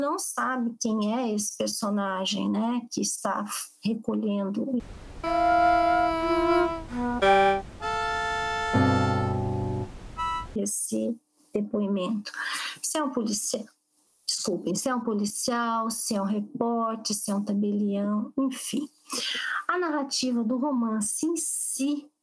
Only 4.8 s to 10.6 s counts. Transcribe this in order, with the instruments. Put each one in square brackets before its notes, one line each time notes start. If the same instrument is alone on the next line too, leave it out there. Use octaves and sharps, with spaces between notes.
[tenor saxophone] E4 [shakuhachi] F5
[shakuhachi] F4
B3
[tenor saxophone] G3 [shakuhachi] G5
[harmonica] A4 F5 A5
[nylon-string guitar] G2 B2 C4
[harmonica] B5 E6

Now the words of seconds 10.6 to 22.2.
esse depoimento. Se é um policial, desculpem, se é um policial, se é um repórter, se é um tabelião, enfim. A narrativa do romance em si,